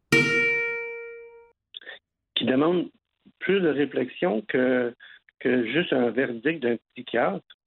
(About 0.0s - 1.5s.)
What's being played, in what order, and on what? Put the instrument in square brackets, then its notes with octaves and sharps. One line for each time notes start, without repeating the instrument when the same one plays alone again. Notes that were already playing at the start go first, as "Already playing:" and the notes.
[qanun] A#4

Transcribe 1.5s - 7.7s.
qui demande plus de réflexion que, que juste un verdict d'un psychiatre.